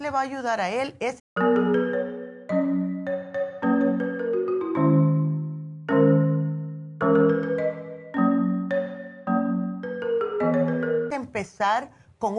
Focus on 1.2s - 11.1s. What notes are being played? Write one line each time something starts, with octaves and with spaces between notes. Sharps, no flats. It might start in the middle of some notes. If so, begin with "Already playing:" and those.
F#3 B3 A#4
G#4
B4
C#5
F#3 C#4 D#5
C#5
C#5
F#3 A#3 C#4 B4
C#5
B4
A#4
F#4
F#4
E4
D#3 G#3 C#4 E4
D#3 G#3 C#4 A#4
E3 G#3 C#4 A#4
A#4
B4
B4
D#5
F#3 A#3 C#4
C#5
F#3 A#3 C#4
B4
A#4
G#4
E3 B3 D#5
C#5
B4
A#4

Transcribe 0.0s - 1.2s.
le va a ayudar a él es